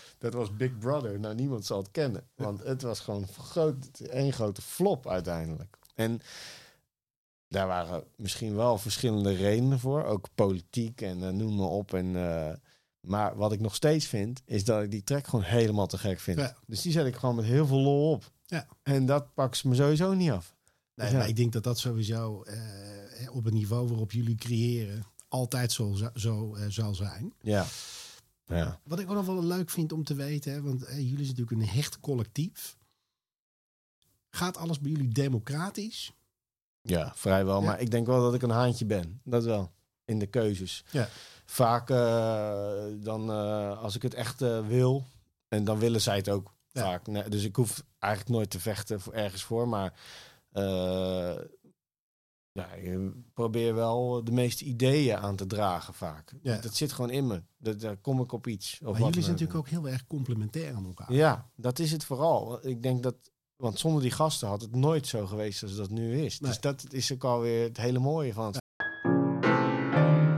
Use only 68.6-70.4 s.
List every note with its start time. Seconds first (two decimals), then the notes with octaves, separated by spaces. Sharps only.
68.80 G#6
69.05 A#2 C#3 F3
69.43 C3 E3 A3
69.92 D#2 D3 D#3 C4 D5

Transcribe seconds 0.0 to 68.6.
Dat was Big Brother. Nou, niemand zal het kennen. Want het was gewoon groot, één grote flop uiteindelijk. En daar waren misschien wel verschillende redenen voor. Ook politiek en eh, noem maar op. En, eh, maar wat ik nog steeds vind, is dat ik die track gewoon helemaal te gek vind. Ja. Dus die zet ik gewoon met heel veel lol op. Ja. En dat pak ze me sowieso niet af. Nee, Ja. maar ik denk dat dat sowieso eh, op het niveau waarop jullie creëren altijd zo, zo zal zijn. Ja. Ja. Wat ik ook nog wel leuk vind om te weten, hè, want jullie zijn natuurlijk een hecht collectief. Gaat alles bij jullie democratisch? Ja, vrijwel. Ja. Maar ik denk wel dat ik een haantje ben. Dat wel. in de keuzes. Ja. Vaak eh, dan, eh, als ik het echt eh, wil, en dan willen zij het ook Ja. vaak. Nee, dus ik hoef eigenlijk nooit te vechten voor, ergens voor, maar ja, je probeer wel de meeste ideeën aan te dragen vaak. Ja. Dat zit gewoon in me. Dat, daar kom ik op iets. Of Maar wat jullie zijn natuurlijk ook heel erg complementair aan elkaar. Ja, dat is het vooral. Ik denk dat, want zonder die gasten had het nooit zo geweest als dat nu is. Nee. Dus dat is ook alweer het hele mooie van het Ja.